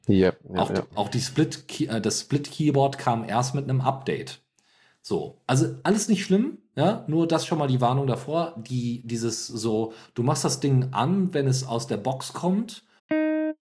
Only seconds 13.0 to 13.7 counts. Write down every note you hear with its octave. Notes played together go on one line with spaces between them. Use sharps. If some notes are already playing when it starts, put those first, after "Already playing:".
D#4